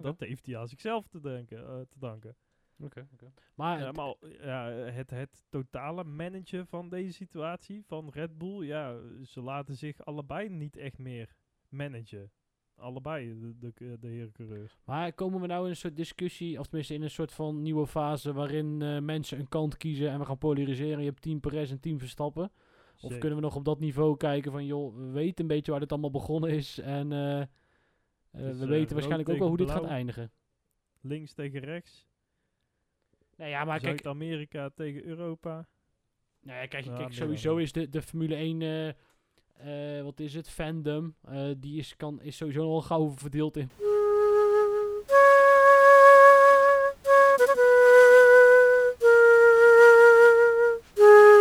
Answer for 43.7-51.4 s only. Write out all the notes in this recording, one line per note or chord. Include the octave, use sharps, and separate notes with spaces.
G#4
C#5
C#5
B4
C#5
B4
A#4
G#4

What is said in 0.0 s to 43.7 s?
dat heeft hij aan zichzelf te, denken, te danken. Maar Ja, maar ja, het, het totale managen van deze situatie van Red Bull, ja, ze laten zich allebei niet echt meer managen. Allebei, de, de, de heren coureurs. Maar komen we nou in een soort discussie, of tenminste in een soort van nieuwe fase waarin eh, mensen een kant kiezen en we gaan polariseren? Je hebt team Perez en team Verstappen. Of Zeker. kunnen we nog op dat niveau kijken van, joh, we weten een beetje waar dit allemaal begonnen is en eh, eh, Dus, we weten waarschijnlijk ook wel hoe dit gaat eindigen. Links tegen rechts, Nou ja, maar kijk, Zuid-Amerika tegen Europa. nou ja, kijk, kijk sowieso is de, de Formule 1, eh, eh, wat is het, fandom, eh, die is, kan, is sowieso al gauw verdeeld in